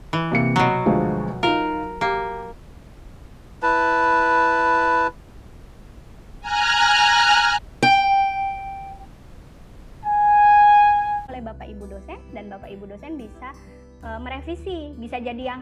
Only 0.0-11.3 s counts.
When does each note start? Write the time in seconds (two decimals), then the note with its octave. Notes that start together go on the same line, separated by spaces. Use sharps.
0.13 E3
0.32 C3 A#3 C#7
0.56 B2 F#3
0.86 D2 F3 G#3
1.43 D#4 F4 A#4
2.01 A#3 G4
3.63 E4 B4 A5
6.41 G#5 A#5 F6 F#6
7.83 G5
10.05 G#5